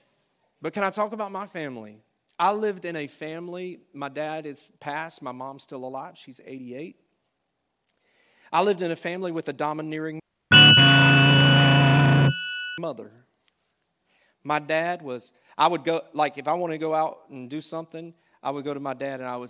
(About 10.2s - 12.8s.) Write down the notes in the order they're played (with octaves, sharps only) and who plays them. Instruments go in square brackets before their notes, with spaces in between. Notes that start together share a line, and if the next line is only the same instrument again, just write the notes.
[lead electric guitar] A2 D3 [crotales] F#6 E7 F#7
[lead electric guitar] E2 C#3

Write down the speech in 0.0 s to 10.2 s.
But can I talk about my family? I lived in a family, my dad is passed, my mom's still alive, she's 88. I lived in a family with a domineering